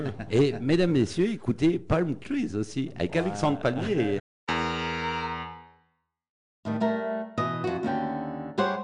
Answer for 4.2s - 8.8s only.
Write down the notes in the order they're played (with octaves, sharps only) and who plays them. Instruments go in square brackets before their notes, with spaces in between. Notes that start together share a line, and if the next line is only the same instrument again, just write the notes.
[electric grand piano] E2 [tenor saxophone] A#4
[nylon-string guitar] A2 D#3 G3
G3 A3 A#4
B2 E3 D#5
F2 F#4
D#2 D3 C#4 G5
G3 G4 G#4 C5 C#5 F#5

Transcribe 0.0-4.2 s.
Et mesdames, messieurs, écoutez Palm Trees aussi, avec Alexandre Palmier.